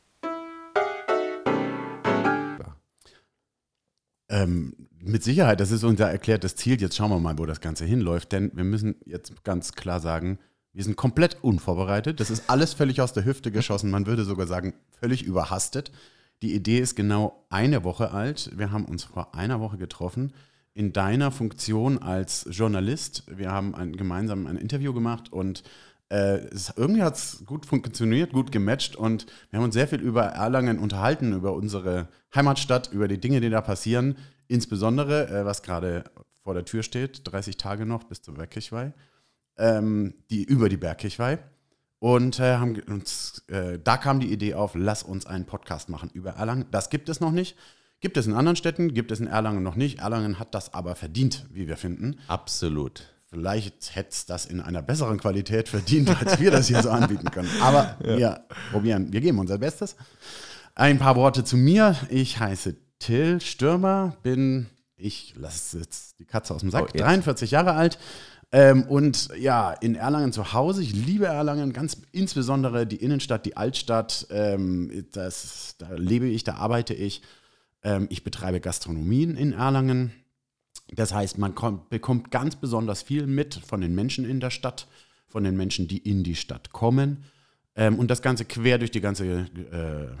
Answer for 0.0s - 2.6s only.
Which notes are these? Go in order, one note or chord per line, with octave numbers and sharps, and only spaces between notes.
E4
G4 G#4 D#5 F5 F#5
D#4 F#4 A4 E5
B2 D#3 G3 A3 C4 C#4
A2 F#3 G#3 B3 C#4
D3 G4 G5 G#5 F6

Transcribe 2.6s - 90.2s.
war. Ähm, mit Sicherheit, das ist unser erklärtes Ziel. Jetzt schauen wir mal, wo das Ganze hinläuft. Denn wir müssen jetzt ganz klar sagen, wir sind komplett unvorbereitet. Das ist alles völlig aus der Hüfte geschossen. Man würde sogar sagen, völlig überhastet. Die Idee ist genau eine Woche alt. Wir haben uns vor einer Woche getroffen in deiner Funktion als Journalist. Wir haben ein, gemeinsam ein Interview gemacht und äh, es, irgendwie hat es gut funktioniert, gut gematcht und wir haben uns sehr viel über Erlangen unterhalten, über unsere Heimatstadt, über die Dinge, die da passieren. Insbesondere, äh, was gerade vor der Tür steht, 30 Tage noch bis zur Bergkirchweih, ähm, die, über die Bergkirchweih. Und äh, haben uns, äh, da kam die Idee auf, lass uns einen Podcast machen über Erlangen. Das gibt es noch nicht. Gibt es in anderen Städten, gibt es in Erlangen noch nicht. Erlangen hat das aber verdient, wie wir finden. Absolut. Vielleicht hätte es das in einer besseren Qualität verdient, als wir das hier so anbieten können. Aber wir probieren, wir geben unser Bestes. Ein paar Worte zu mir. Ich heiße Till Stürmer, bin, ich lasse jetzt die Katze aus dem Sack, Oh, jetzt. 43 Jahre alt. Ähm, und ja, in Erlangen zu Hause. Ich liebe Erlangen, ganz insbesondere die Innenstadt, die Altstadt. Ähm, das, da lebe ich, da arbeite ich. Ähm, ich betreibe Gastronomien in Erlangen. Das heißt, man kommt, bekommt ganz besonders viel mit von den Menschen in der Stadt, von den Menschen, die in die Stadt kommen. Ähm, und das Ganze quer durch die ganze äh,